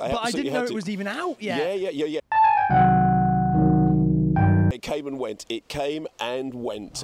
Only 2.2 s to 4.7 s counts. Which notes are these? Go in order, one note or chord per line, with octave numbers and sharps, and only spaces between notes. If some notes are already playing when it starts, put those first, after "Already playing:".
A5
G#5
G5
C2 C3 D#3 F#3 F#5
C2 C3 D#3 F#3
G2 D#3 F#3 G5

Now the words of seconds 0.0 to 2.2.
I but I didn't know it was even out yet. Yeah, yeah, yeah, yeah.